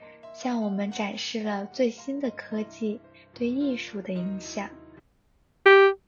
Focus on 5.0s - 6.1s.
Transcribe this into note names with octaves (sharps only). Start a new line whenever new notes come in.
G4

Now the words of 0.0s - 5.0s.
向我们展示了最新的科技对艺术的影响